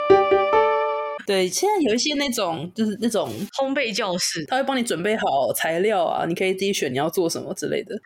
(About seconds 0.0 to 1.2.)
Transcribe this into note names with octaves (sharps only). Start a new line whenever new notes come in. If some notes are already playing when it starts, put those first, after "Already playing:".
Already playing: D5
G4
G4
A4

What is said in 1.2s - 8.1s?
对，现在有一些那种就是那种烘焙教室，他会帮你准备好材料啊，你可以自己选你要做什么之类的。